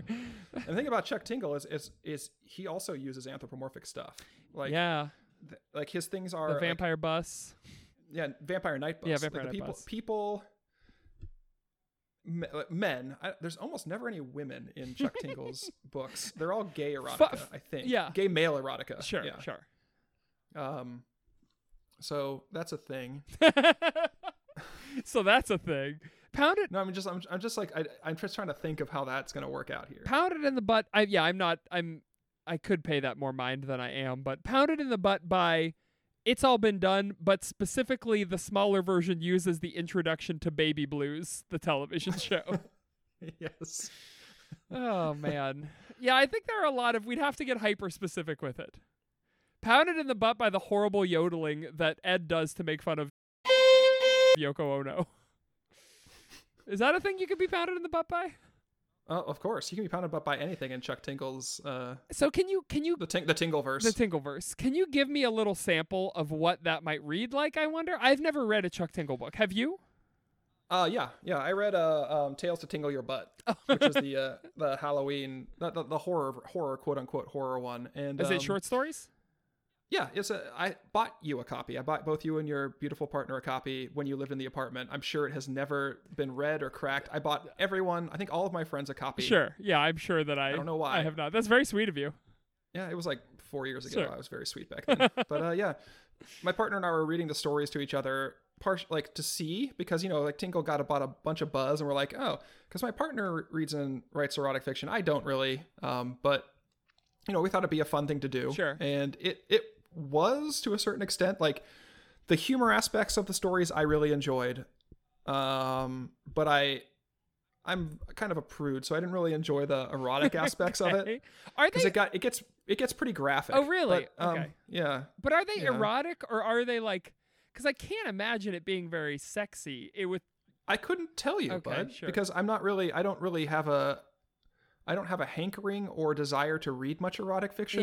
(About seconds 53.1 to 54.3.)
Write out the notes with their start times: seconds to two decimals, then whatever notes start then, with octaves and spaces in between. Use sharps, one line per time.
53.46 C5
54.02 C5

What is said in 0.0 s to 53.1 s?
And the thing about Chuck Tingle is, is is he also uses anthropomorphic stuff. Like Yeah. th- like his things are The like- vampire bus. yeah, Vampire Night Bus. Yeah, Like, Vampire the Night people Bus. people men. I, there's almost never any women in Chuck Tingle's books. They're all gay erotica, I think. yeah. gay male erotica. Sure, yeah. sure. Um, so that's a thing. So that's a thing. Pounded No, I'm just, I'm, I'm just like, I, I'm just trying to think of how that's gonna work out here. pounded in the butt. I yeah, I'm not I'm I could pay that more mind than I am, but pounded in the butt by it's all been done, but specifically the smaller version uses the introduction to Baby Blues, the television show. yes. oh man. Yeah, I think there are a lot of we'd have to get hyper specific with it. Pounded in the butt by the horrible yodeling that Ed does to make fun of